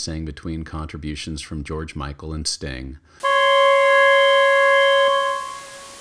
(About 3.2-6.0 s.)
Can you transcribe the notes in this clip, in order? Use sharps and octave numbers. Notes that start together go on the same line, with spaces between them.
C#5 C6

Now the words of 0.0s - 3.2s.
sang between contributions from George Michael and Sting.